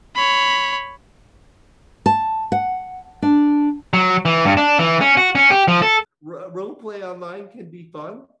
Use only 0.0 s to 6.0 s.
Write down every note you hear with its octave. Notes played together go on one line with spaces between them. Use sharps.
C#5 B5
A5
F#5
D4
F#3
E3
G2
D4
E3
C#4
F#4
C#4
G4
F3
A4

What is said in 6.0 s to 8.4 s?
r- role play online can be fun